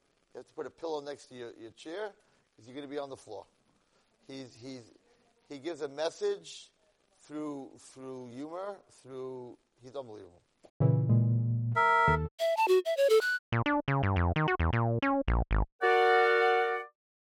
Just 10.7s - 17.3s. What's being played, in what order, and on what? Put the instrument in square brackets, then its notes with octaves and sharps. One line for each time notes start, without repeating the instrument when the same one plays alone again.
[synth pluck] A#2 C#3 E3
[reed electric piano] A#2 [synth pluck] G#3
[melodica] A#4 E5
[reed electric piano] D#2 [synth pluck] A4
[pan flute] E5
A5
F#4
E5
C#5
A4
F#6
[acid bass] A#2
D4
C#3
G2
F2
D#3
F#4
E2
A#2
C#4
A#1
G#1
[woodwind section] F#4 A#4 D5 F#5